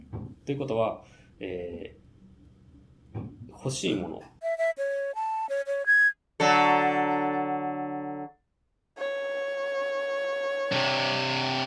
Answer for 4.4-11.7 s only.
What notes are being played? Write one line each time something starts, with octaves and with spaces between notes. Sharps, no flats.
E5
E5
C#5
A5
C#5
C#5
G#6
D3 F#3 A4
C#5
C3 D4